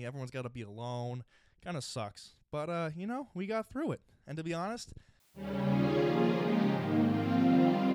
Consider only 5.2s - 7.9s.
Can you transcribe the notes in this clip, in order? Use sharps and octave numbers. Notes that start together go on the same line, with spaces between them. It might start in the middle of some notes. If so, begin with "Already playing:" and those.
D#2 C#3 G3 C#4
D#3 G3 C#4 F4 G#4
F3 A#3 F4 G#4
C#3 G#3 D#4 G4
G#2 D#3 A#3
F3 C4 F4
D#3 G3 C4 F4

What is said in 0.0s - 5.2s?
Everyone's got to be alone kind of sucks. But uh, you know, we got through it. And to be honest,